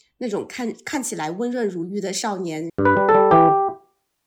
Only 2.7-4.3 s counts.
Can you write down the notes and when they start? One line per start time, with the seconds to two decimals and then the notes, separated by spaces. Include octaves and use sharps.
2.78 G2
2.85 B4
2.97 G3
3.09 A4
3.15 G3
3.31 E3 G4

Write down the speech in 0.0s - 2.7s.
那种看看起来温润如玉的少年。